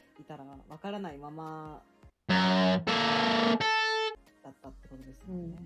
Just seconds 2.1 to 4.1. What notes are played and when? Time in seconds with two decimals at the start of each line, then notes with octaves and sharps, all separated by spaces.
2.30 F#2
2.88 A#3 A4
3.61 A4